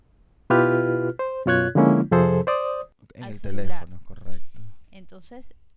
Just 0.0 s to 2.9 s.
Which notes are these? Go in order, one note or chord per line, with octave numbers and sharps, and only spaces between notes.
B2 E4 F4 G4 B4 F6
C5
F#2 B2 F4 C#5 F#6 G#6
D3 F3 G#3 A#3 C#4 E4
F2 C3 F3 G#4 A4 C5
C5 D5 D#6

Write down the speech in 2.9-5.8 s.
En Al el celular. teléfono, correcto. Entonces,